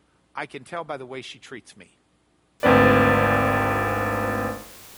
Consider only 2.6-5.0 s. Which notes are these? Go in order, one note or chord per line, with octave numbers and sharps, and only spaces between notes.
G#1 D2 C4 B4 D5